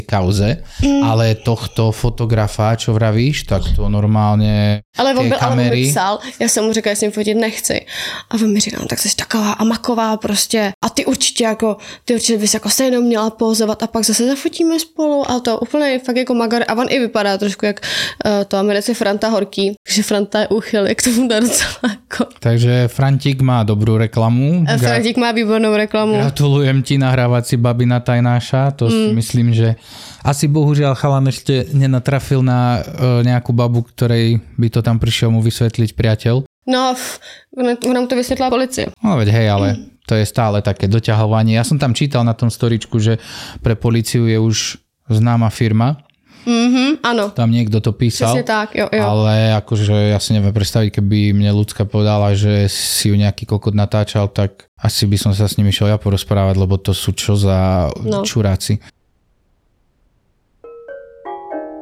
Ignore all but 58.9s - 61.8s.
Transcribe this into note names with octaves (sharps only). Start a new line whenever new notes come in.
A#4
C5 C#5
F4 G4 F5 F#5 G#5 D6
D#4 A#4 C#5 D#5 E5 G5